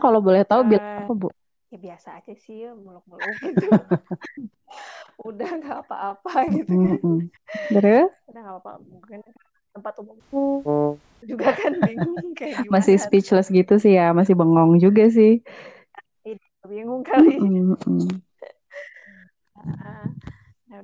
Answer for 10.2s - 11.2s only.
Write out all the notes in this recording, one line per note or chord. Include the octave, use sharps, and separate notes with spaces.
C#4
D3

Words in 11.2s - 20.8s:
juga kan bingung kayak gimana. Masih speechless gitu sih ya, masih bengong juga sih. Bingung kali. Mm-hmm. nah